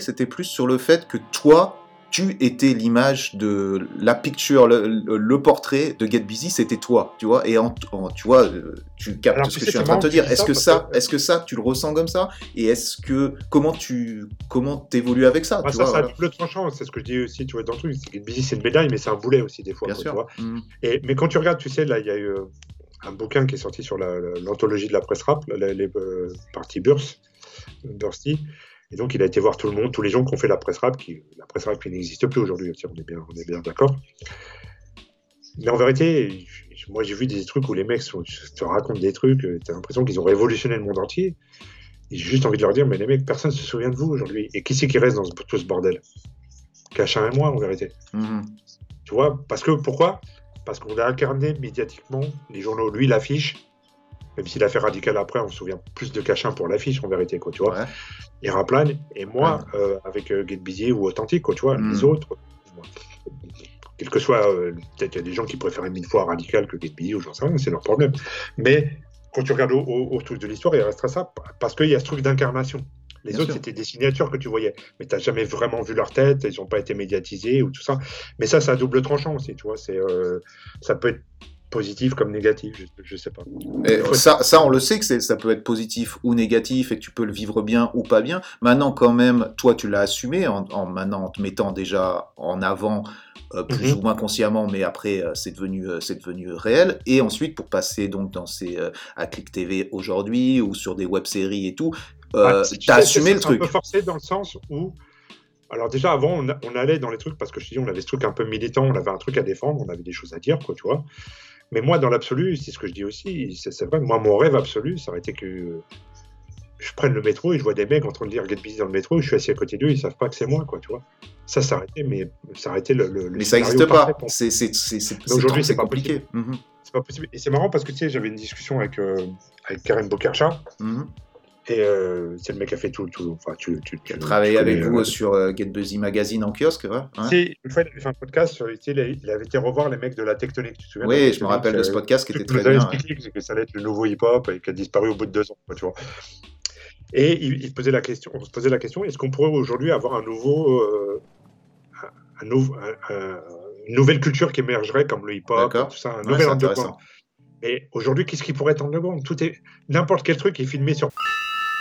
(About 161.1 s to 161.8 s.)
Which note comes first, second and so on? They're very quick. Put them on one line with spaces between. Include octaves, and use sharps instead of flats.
D#6 E6 E7 A6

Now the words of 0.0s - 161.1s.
C'était plus sur le fait que toi, tu étais l'image de la picture, le, le- le portrait de Get Busy, c'était toi, tu vois. Et en, en- tu vois, euh, tu captes Alors, ce que sais, je suis en c'est train de te dire. Est-ce que ça, que- est-ce que ça, tu le ressens comme ça? Et est-ce que comment tu comment t'évolues avec ça tu ça, a voilà. double tranchant. C'est ce que je dis aussi, tu vois, dans le truc. C'est que Busy, c'est une médaille, mais c'est un boulet aussi, des fois. Bien quoi, sûr. tu vois. Mhm. Et, mais quand tu regardes, tu sais, là, il y a eu euh, un bouquin qui est sorti sur la- la- l'anthologie de la presse rap, les euh, parties Burst, Bursty. Et donc, il a été voir tout le monde, tous les gens qui ont fait la presse rap, qui, la presse rap qui n'existe plus aujourd'hui, on est bien, on est bien d'accord. Mais en vérité, moi, j'ai vu des trucs où les mecs sont- te racontent des trucs, euh, t'as l'impression qu'ils ont révolutionné le monde entier. J'ai juste envie de leur dire, mais les mecs, personne ne se souvient de vous aujourd'hui. Et qui c'est qui reste dans ce- tout ce bordel? Cachin et moi, en vérité. Mhm. Tu vois, parce que pourquoi? Parce qu'on a incarné médiatiquement les journaux. Lui, l'affiche, même s'il a fait radical après, on se souvient plus de Cachin pour l'affiche en vérité, quoi, tu vois. Ouais. Et et moi, euh, avec euh, Get Busy ou Authentique, quoi, tu vois, Mm. les autres, moi, quel que soit, euh, peut-être il y a des gens qui préfèrent mille fois radical que Get Busy ou j'en sais rien, c'est leur problème. Mais quand tu regardes au, au- au truc de l'histoire, il restera ça parce qu'il y a ce truc d'incarnation. Les Bien autres, c'était des signatures que tu voyais, mais tu n'as jamais vraiment vu leur tête, ils n'ont pas été médiatisés ou tout ça. Mais ça, c'est à double tranchant aussi, tu vois. C'est, euh, ça peut être positif comme négatif, je, je sais pas. Et ça, ça, on le sait que ça peut être positif ou négatif et que tu peux le vivre bien ou pas bien. Maintenant, quand même, toi, tu l'as assumé en, en maintenant en te mettant déjà en avant, euh, plus Mhm. ou moins consciemment, mais après, euh, c'est devenu, euh, c'est devenu réel. Et ensuite, pour passer donc dans ces euh, à Click TV aujourd'hui ou sur des web-séries et tout, euh, Ah, tu t'as sais, assumé le c'est truc. un peu forcé dans le sens où. Alors, déjà, avant, on allait dans les trucs parce que je te dis, on avait ce truc un peu militant, on avait un truc à défendre, on avait des choses à dire, quoi, tu vois. Mais moi, dans l'absolu, c'est ce que je dis aussi, c'est vrai, moi, mon rêve absolu, ça aurait été que je prenne le métro et je vois des mecs en train de lire Get Busy dans le métro, je suis assis à côté d'eux, ils savent pas que c'est moi, quoi, tu vois. Ça, été, mais été le. le- Mais ça n'existe pas. C'est aujourd'hui, c'est compliqué. Mhm. C'est pas possible. Et c'est marrant parce que tu sais, j'avais une discussion avec, euh, avec Karen Bokercha, Mhm. Et euh, c'est le mec qui a fait tout. tout enfin, tu, tu, avec vous euh, sur euh, Get Busy Magazine en kiosque, ouais. hein une fois, il avait fait un podcast, sur- tu sais, il a- il avait été revoir les mecs de la tectonique. Tu te souviens Oui, je me rappelle de ce euh, podcast qui truc était très bien. ouais. expliqué, c'est que ça allait être le nouveau hip-hop et qui a disparu au bout de deux ans, quoi, tu vois. Et il, posait la question, on se posait la question, est-ce qu'on pourrait aujourd'hui avoir un nouveau, euh, un, un nouveau, un- un- une nouvelle culture qui émergerait comme le hip-hop, D'accord. tout ça, un Ouais, nouvel c'est Et aujourd'hui, qu'est-ce qui pourrait être underground Tout est n'importe quel truc est filmé sur